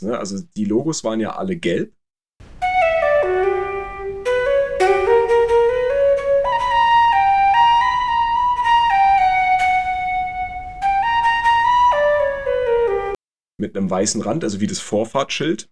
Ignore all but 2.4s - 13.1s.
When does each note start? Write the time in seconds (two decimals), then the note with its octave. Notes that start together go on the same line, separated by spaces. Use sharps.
2.62 F#5
2.82 E5
3.02 D5
3.23 F#4
3.43 G4
4.26 B4
4.46 C#5
4.80 F#4
4.87 G4
5.07 A#4
5.29 A#4
5.48 A#4
5.69 B4
5.90 C#5
6.17 C#5
6.45 B5
6.52 A#5
6.59 B5
6.71 A#5
7.13 G5
7.54 A#5
7.81 B5
8.08 A#5
8.35 B5
8.56 B5
8.63 A#5
8.90 G5
9.18 F#5
9.59 F#5
10.82 G5
11.03 A#5
11.24 A#5
11.44 A#5
11.65 B5
11.92 D5
12.20 C#5
12.46 B4
12.67 A#4
12.88 G4